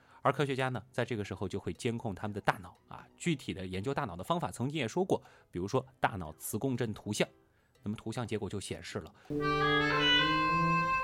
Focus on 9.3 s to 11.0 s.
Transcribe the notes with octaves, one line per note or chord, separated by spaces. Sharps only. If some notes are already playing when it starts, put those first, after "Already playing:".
Already playing: D3
G4
G#4
A4
C5
B4
D#3 C5
E3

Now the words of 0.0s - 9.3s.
而科学家呢，在这个时候就会监控他们的大脑啊。具体的研究大脑的方法，曾经也说过，比如说大脑磁共振图像，那么图像结果就显示了，